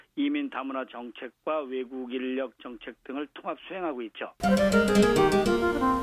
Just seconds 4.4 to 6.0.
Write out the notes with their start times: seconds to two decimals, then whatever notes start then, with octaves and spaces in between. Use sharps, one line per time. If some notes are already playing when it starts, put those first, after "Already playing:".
4.43 G3 F5
4.50 C5
4.57 G3 D5
4.72 G#3 A#4
4.87 C4 G#4
4.95 G#3
5.01 A#3 G#4
5.16 D#3 G4
5.31 G#3 G4
5.46 A#3 F4
5.60 F4
5.73 D4
5.80 C4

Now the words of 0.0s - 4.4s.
이민 다문화 정책과 외국 인력 정책 등을 통합 수행하고 있죠.